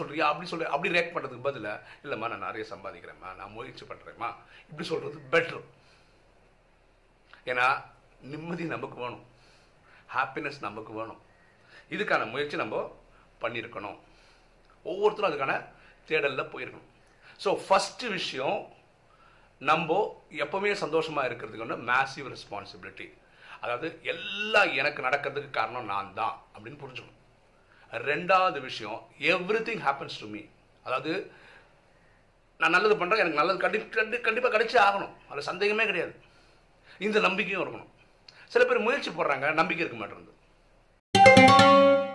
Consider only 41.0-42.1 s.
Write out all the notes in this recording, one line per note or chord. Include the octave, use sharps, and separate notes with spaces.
G4
C5
C4
C#4
C#4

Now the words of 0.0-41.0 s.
சொல்கிறியா அப்படி சொல்லி அப்படி ரியாக்ட் பண்ணுறதுக்கு பதிலாக இல்லைம்மா நான் நிறைய சம்பாதிக்கிறேம்மா நான் முயற்சி பண்ணுறேம்மா இப்படி சொல்கிறது பெட்ரு ஏன்னா நிம்மதி நமக்கு வேணும். ஹாப்பினஸ் நமக்கு வேணும். இதுக்கான முயற்சி நம்ம பண்ணியிருக்கணும். ஒவ்வொருத்தரும் அதுக்கான தேடலில் போயிருக்கணும். ஸோ ஃபஸ்ட்டு விஷயம் நம்ம எப்பவுமே சந்தோஷமாக இருக்கிறதுக்கு மேசிவ் ரெஸ்பான்சிபிலிட்டி அதாவது எல்லாம் எனக்கு நடக்கிறதுக்கு காரணம் நான் தான் அப்படின்னு புரிஞ்சுக்கணும். ரெண்டாவது விஷயம் every thing happens to me அதாவது நான் நல்லது பண்ணுறேன் எனக்கு நல்லது கண்டி கண்டி கண்டிப்பாக கிடைச்சே ஆகணும். அதில் சந்தேகமே கிடையாது. இந்த நம்பிக்கையும் இருக்கணும். சில பேர் முயற்சி போடுறாங்க நம்பிக்கை இருக்க மாட்டேங்குது.